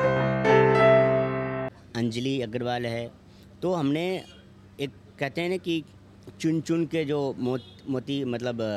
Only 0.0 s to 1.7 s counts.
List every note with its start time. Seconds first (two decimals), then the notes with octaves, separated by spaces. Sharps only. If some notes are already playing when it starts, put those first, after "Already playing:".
Already playing: C2 C5
0.16 C2
0.45 C3 A4
0.75 C3 E5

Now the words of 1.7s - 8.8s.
अंजलि अग्रवाल है। तो हमने एक, कहते हैं ना कि चुन चुन के जो मो, मोती मतलब